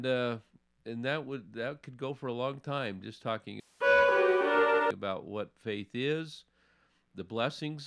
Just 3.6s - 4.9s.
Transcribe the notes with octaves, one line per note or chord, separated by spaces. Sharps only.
B4 C#5
F#4 G4
D4 A#4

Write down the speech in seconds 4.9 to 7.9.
about what faith is, the blessings